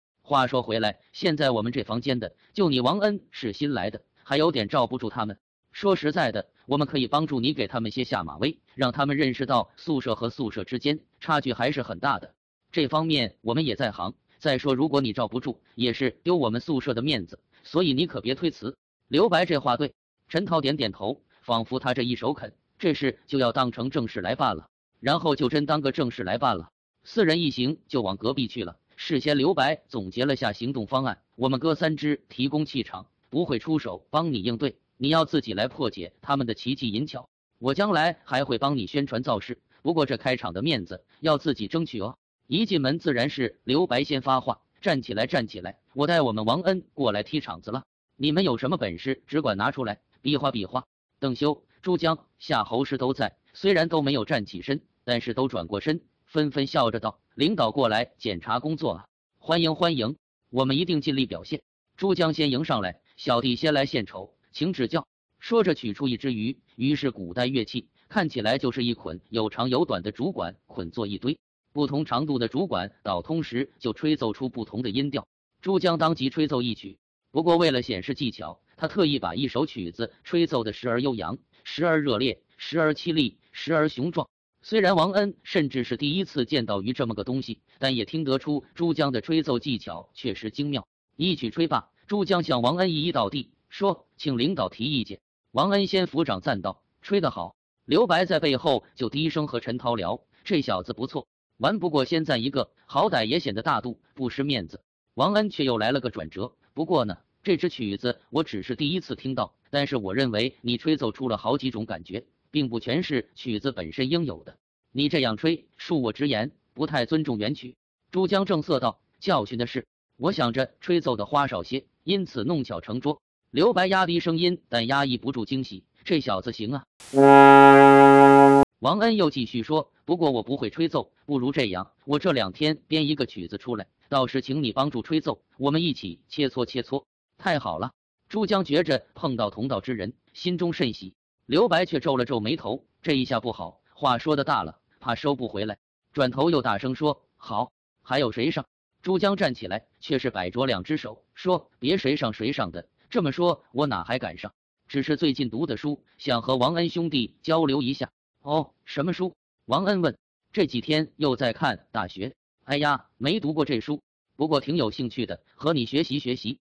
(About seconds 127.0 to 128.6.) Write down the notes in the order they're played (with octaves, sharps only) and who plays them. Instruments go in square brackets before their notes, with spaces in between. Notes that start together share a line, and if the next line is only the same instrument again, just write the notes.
[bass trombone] C#3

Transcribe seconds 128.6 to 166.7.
王恩又继续说：“不过我不会吹奏，不如这样，我这两天编一个曲子出来，到时请你帮助吹奏，我们一起切磋切磋。”太好了！朱江觉着碰到同道之人，心中甚喜。刘白却皱了皱眉头，这一下不好，话说的大了，怕收不回来。转头又大声说：“好，还有谁上？”朱江站起来，却是摆着两只手，说：“别谁上谁上的，这么说，我哪还敢上？只是最近读的书，想和王恩兄弟交流一下。”哦，什么书？王恩问。这几天又在看《大学》。哎呀，没读过这书，不过挺有兴趣的，和你学习学习。